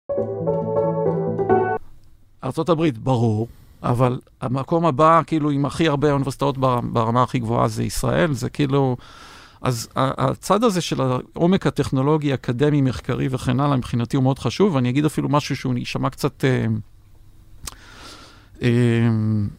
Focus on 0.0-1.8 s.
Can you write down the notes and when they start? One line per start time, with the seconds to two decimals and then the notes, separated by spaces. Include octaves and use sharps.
0.09 C#5
0.17 A2 G4 B4
0.40 E3
0.47 A4 C#5
0.62 A2
0.76 A4 C#5
0.83 E3
1.06 E3 G4 B4
1.27 A2
1.39 G4
1.49 A2 F#4 A4